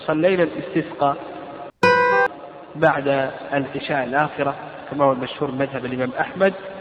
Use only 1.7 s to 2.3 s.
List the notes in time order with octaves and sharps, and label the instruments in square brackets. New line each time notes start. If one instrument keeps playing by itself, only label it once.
[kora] B4 [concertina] C5
[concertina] G4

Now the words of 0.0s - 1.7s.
صلينا الاستسقاء